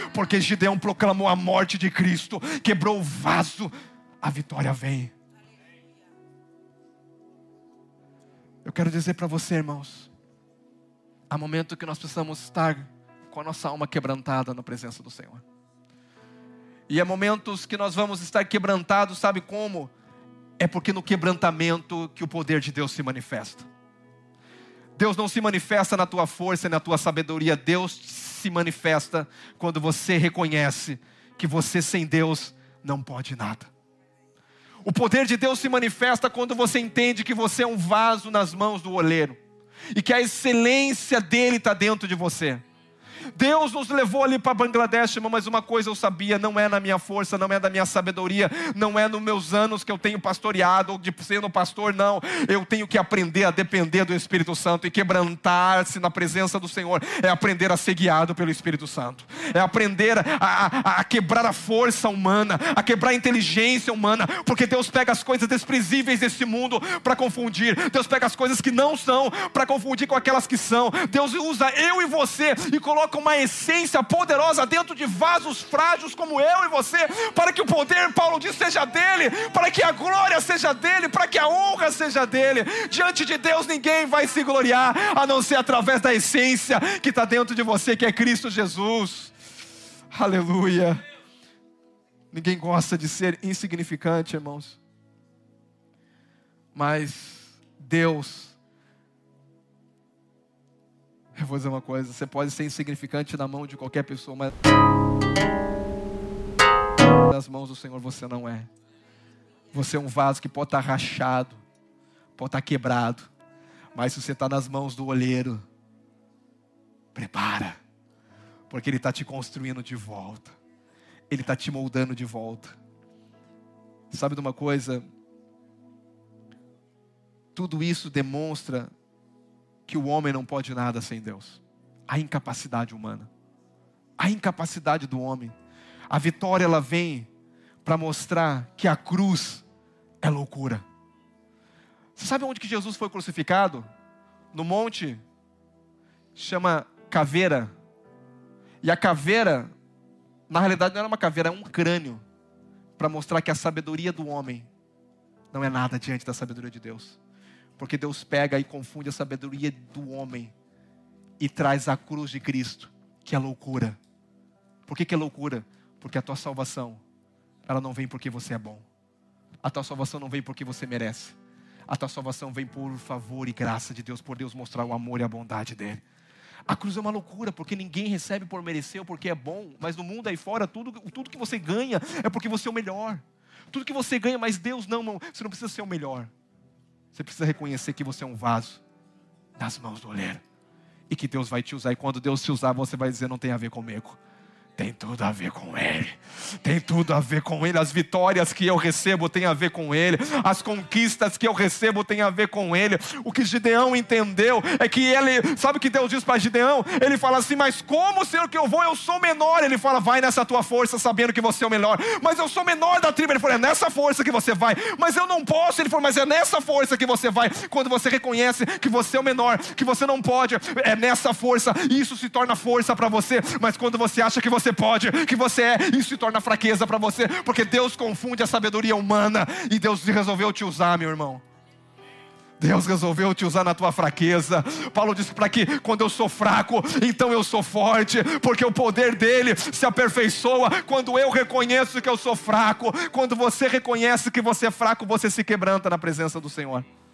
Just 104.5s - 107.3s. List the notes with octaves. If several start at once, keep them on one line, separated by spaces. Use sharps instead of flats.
G#2 C#3 E4 D#5 B5
G4
G3 G#3
G#4 C5 E5 F#5 A5 A#5
A#2 D#3 B3 C#4 F4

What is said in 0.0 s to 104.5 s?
porque Gideão proclamou a morte de Cristo, quebrou o vaso, a vitória vem. Eu quero dizer para você, irmãos, há momento que nós precisamos estar com a nossa alma quebrantada na presença do Senhor. E há momentos que nós vamos estar quebrantados, sabe como? É porque no quebrantamento que o poder de Deus se manifesta. Deus não se manifesta na tua força e na tua sabedoria, Deus se manifesta quando você reconhece que você sem Deus não pode nada. O poder de Deus se manifesta quando você entende que você é um vaso nas mãos do oleiro e que a excelência dele está dentro de você. Deus nos levou ali para Bangladesh, irmão, mas uma coisa eu sabia: não é na minha força, não é da minha sabedoria, não é nos meus anos que eu tenho pastoreado, ou de sendo pastor, não. Eu tenho que aprender a depender do Espírito Santo e quebrantar-se na presença do Senhor. É aprender a ser guiado pelo Espírito Santo, é aprender a, a, a quebrar a força humana, a quebrar a inteligência humana, porque Deus pega as coisas desprezíveis desse mundo para confundir, Deus pega as coisas que não são para confundir com aquelas que são. Deus usa eu e você e coloca uma essência poderosa dentro de vasos frágeis como eu e você, para que o poder, Paulo diz, seja dele, para que a glória seja dele, para que a honra seja dele. Diante de Deus ninguém vai se gloriar a não ser através da essência que está dentro de você, que é Cristo Jesus. Aleluia. Ninguém gosta de ser insignificante, irmãos. Mas Deus eu vou dizer uma coisa: você pode ser insignificante na mão de qualquer pessoa, mas